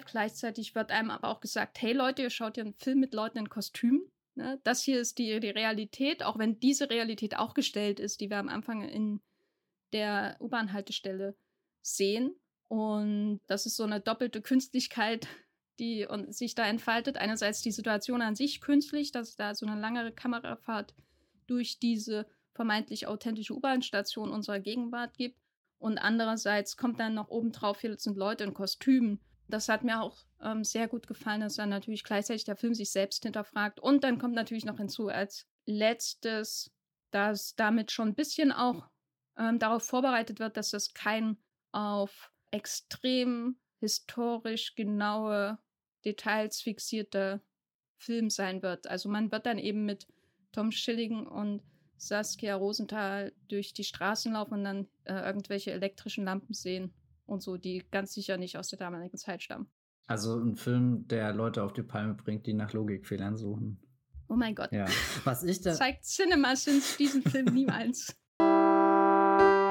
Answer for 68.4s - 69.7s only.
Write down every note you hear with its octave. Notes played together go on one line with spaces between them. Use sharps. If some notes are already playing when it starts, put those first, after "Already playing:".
Already playing: G3 E4
G4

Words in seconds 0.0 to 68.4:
Gleichzeitig wird einem aber auch gesagt, hey Leute, ihr schaut hier einen Film mit Leuten in Kostümen. Ne? Das hier ist die, die Realität, auch wenn diese Realität auch gestellt ist, die wir am Anfang in der U-Bahn-Haltestelle sehen. Und das ist so eine doppelte Künstlichkeit, die sich da entfaltet. Einerseits die Situation an sich künstlich, dass da so eine langere Kamerafahrt durch diese vermeintlich authentische U-Bahn-Station unserer Gegenwart gibt. Und andererseits kommt dann noch obendrauf, hier sind Leute in Kostümen. Das hat mir auch ähm, sehr gut gefallen, dass dann natürlich gleichzeitig der Film sich selbst hinterfragt. Und dann kommt natürlich noch hinzu als letztes, dass damit schon ein bisschen auch ähm, darauf vorbereitet wird, dass das kein auf extrem historisch genaue Details fixierter Film sein wird. Also man wird dann eben mit Tom Schilling und Saskia Rosenthal durch die Straßen laufen und dann äh, irgendwelche elektrischen Lampen sehen und so, die ganz sicher nicht aus der damaligen Zeit stammen. Also ein Film, der Leute auf die Palme bringt, die nach Logikfehlern suchen. Oh mein Gott. Ja. Was ich da zeigt CinemaSins diesen Film niemals.